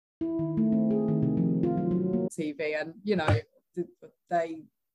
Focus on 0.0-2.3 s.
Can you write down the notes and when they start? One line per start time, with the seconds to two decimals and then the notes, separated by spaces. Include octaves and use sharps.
0.21 E4
0.39 D#3
0.57 A3
0.72 C4
0.91 G#4
1.08 D#3
1.22 C3
1.37 F3
1.63 F4
1.77 F#3
1.91 F#3
2.13 A#3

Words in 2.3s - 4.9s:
TV, and you know, they